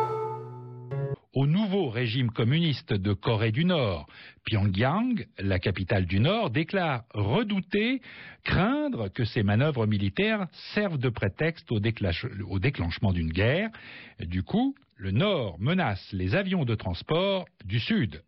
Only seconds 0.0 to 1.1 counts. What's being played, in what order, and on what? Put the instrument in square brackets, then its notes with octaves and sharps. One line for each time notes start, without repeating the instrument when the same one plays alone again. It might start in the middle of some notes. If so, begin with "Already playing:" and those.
Already playing: [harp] B2 [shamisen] A4
[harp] C#3